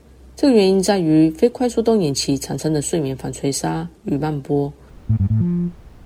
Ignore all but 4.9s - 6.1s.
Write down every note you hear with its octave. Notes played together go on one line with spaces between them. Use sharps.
A2
G2
A2
F3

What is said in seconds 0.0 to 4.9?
这个原因在于非快速动眼期产生的睡眠反垂沙与慢波